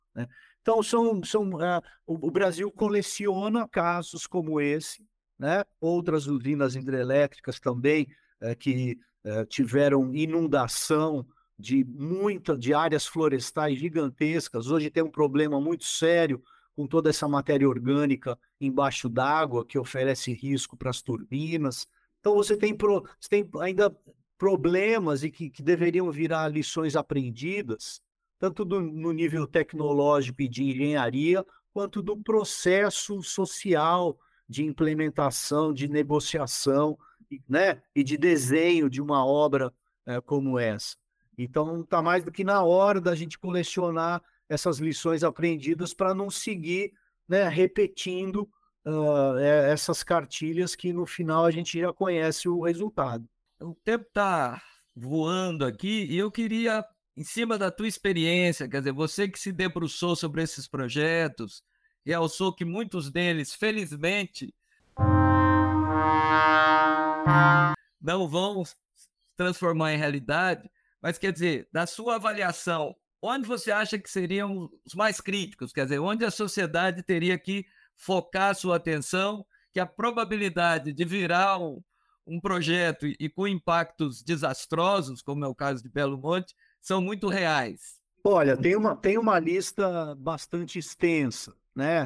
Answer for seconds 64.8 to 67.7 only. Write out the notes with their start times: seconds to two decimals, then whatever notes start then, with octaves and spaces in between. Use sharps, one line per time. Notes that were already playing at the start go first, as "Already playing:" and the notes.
64.99 F#2 A2 C3 C4 D#4
65.89 D#3
67.26 D3 F3 A#5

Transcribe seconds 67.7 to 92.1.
não vão se transformar em realidade, mas quer dizer, da sua avaliação, onde você acha que seriam os mais críticos? Quer dizer, onde a sociedade teria que focar sua atenção, que a probabilidade de virar um, um projeto e, e com impactos desastrosos, como é o caso de Belo Monte, são muito reais? Olha, tem uma, tem uma lista bastante extensa, né?